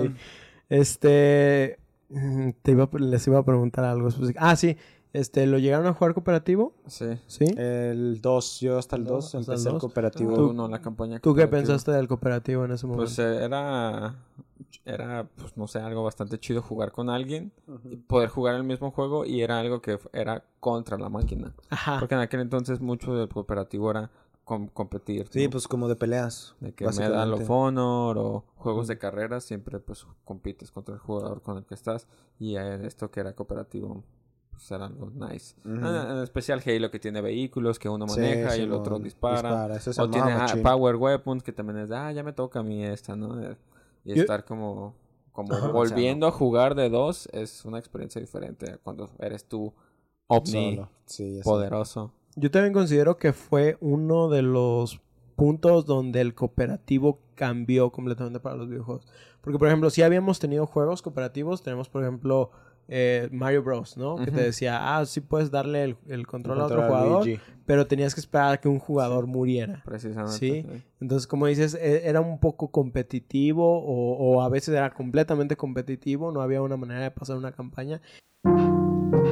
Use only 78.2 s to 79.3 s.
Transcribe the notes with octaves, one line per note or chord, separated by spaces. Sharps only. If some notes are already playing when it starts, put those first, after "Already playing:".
F#2 D#3 F#3 F4
C#3 F3 A#4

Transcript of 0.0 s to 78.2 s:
ahí. Este. Te iba, a- les iba a preguntar algo. específico. Ah, sí. Este, ¿lo llegaron a jugar cooperativo? Sí. Sí. El 2, yo hasta el 2 Hasta el empecé el dos. cooperativo. Tú, no, la campaña. ¿Tú qué pensaste del cooperativo en ese momento? Pues eh, era, era, pues no sé, algo bastante chido jugar con alguien, y poder jugar el mismo juego y era algo que era contra la máquina. Ajá. Porque en aquel entonces mucho del cooperativo era com- competir. Sí, ¿no? pues como de peleas. De que Medal of Honor o juegos de carreras, siempre pues compites contra el jugador con el que estás. Y esto que era cooperativo, pues era algo nice. Ah, en especial Halo que tiene vehículos que uno Sí, maneja y el otro dispara. O tiene ah. Power Weapons que también es de, ah, ya me toca a mí esta, ¿no? Y estar como, como Ajá. volviendo a jugar de dos es una experiencia diferente cuando eres tú. Sí, sé. poderoso. Yo también considero que fue uno de los puntos donde el cooperativo cambió completamente para los videojuegos. Porque, por ejemplo, si habíamos tenido juegos cooperativos, tenemos, por ejemplo, eh, Mario Bros, ¿no? Que te decía, ah, sí puedes darle el, el control a otro jugador, pero tenías que esperar a que un jugador muriera. Precisamente. Sí, entonces como dices, e- era un poco competitivo o, o a veces era completamente competitivo, no había una manera de pasar una campaña.